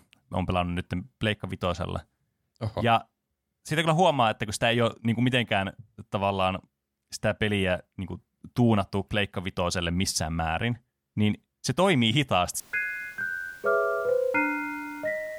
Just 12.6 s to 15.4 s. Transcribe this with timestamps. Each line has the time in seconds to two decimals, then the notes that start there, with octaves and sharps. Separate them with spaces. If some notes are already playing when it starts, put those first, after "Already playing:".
12.73 F#6 G#6 C7 D#7
13.18 F#6 G6
13.64 G#4 B4 C#5 E5 D6 F6
14.05 B4 C5
14.34 D4 A#5 F6 F#6 C7 D#7
15.03 D#5 A#6 B6